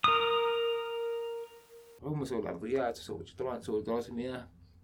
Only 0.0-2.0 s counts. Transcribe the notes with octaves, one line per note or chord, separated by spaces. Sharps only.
A#4 D#6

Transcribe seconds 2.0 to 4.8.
هم سووا الأرضيات سووا طبعا سووا دورات المياه